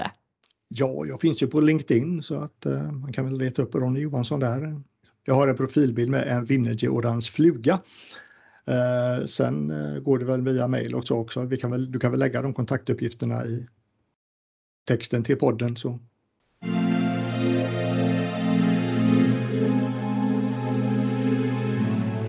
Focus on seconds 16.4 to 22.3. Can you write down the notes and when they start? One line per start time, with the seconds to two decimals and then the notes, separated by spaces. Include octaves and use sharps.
16.60 A#2 F3 A3 C4 F5
17.24 D#5
17.89 A4
18.52 G#4
19.16 B2 G#3 C4 G#4
19.48 A4
19.80 G#4
20.13 G#4
21.72 A2 F#3 A3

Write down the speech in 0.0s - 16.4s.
det? Ja, jag finns ju på LinkedIn så att uh, man kan väl leta upp Ronny Johansson där. Jag har en profilbild med en Vinergy orange fluga. Uh, sen uh, går det väl via mail också. också. Vi kan väl, du kan väl lägga de kontaktuppgifterna i texten till podden så